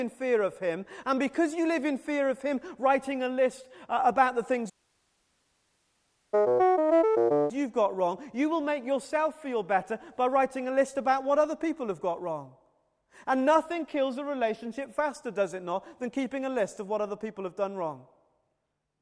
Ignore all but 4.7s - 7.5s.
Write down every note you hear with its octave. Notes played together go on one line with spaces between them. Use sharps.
G#3
B2
F#4
D#4
E4
A4
A#2
D3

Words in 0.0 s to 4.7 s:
in fear of Him. And because you live in fear of Him, writing a list uh, about the things